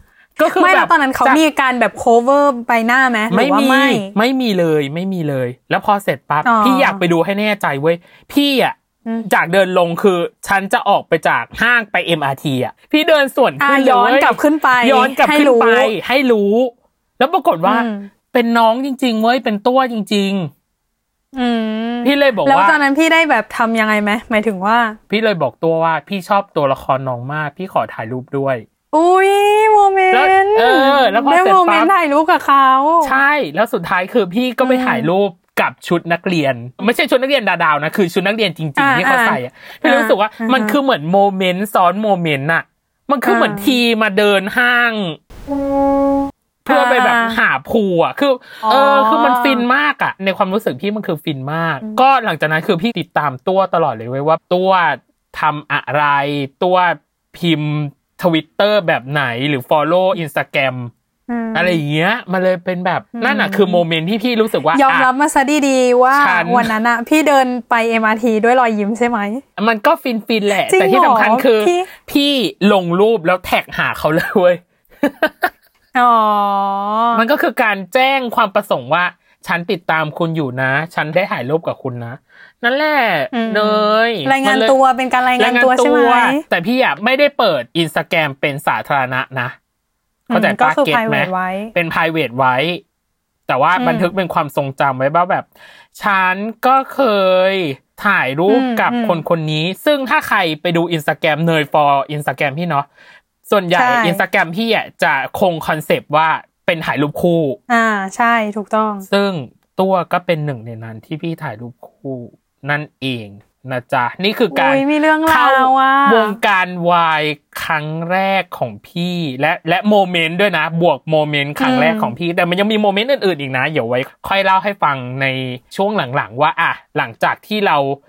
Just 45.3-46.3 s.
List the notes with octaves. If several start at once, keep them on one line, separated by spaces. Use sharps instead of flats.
C#4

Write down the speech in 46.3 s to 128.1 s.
เพื่อไปแบบอ่าหาภูอะคือออเออคือมันฟินมากอะ ในความรู้สึกพี่มันคือฟินมาก ก็หลังจากนั้นคือพี่ติดตามตัวตลอดเลยเว้ยว่าตัวทำอะไรตัวพิมพ์ ทวิตเตอร์แบบไหนหรือ follow Instagram ม อะไรอย่างเงี้ยมันเลยเป็นแบบนั่นน่ะคือโมเมนต์ที่พี่รู้สึกว่ายอมรับอะมาซะดีๆว่าฉันวันนั้นอะพี่เดินไป MRT ด้วยรอยยิ้มใช่ไหม มันก็ฟินฟินๆแหละจริงแต่ที่สำคัญเหรอคือพี่พี่ลงรูปแล้วแท็กหาเขาเลยเว้ยอ๋อมันก็คือการแจ้งความประสงค์ว่าฉันติดตามคุณอยู่นะ ฉันได้ถ่ายรูปกับคุณนะนั่นแหละอืมเนยรายงานมัเลตัวเป็นการรายงานตัวใช่ไหมแต่พี่อะไม่ได้เปิดอินสตาแกรมเป็นสาธารณะนะ เข้าใจอืมก็ปะคือ get ไหม private ไว้เป็น private ไว้ แต่ว่าอืมบันทึกเป็นความทรงจำไว้ว่าแบบฉันก็เคย ถ่ายรูปอืมกับอืมคนคนนี้ ซึ่งถ้าใครไปดูอินสตาแกรมเนย for อินสตาแกรมพี่เนาะ ส่วนใหญ่ใช่อินสตาแกรมพี่อะจะคงคอนเซปต์ว่าเป็นถ่ายรูปคู่ อ่าใช่ถูกต้อง ซึ่งตัวก็เป็นหนึ่งในนั้นที่พี่ถ่ายรูปคู่นั่นเองนะจ๊ะ นี่คือการอุ๊ยมีเรื่องราวเข้อะวงการวายครั้งแรกของพี่ และและโมเมนต์ด้วยนะ บวกโมเมนต์ครั้งแรกของพี่ แต่มันยังมีโมเมนต์อื่นๆอีกนะ เดี๋ยวไว้ ค่อยเล่าให้ฟังในช่วงหลังๆ ว่าอะหลังจากที่เรา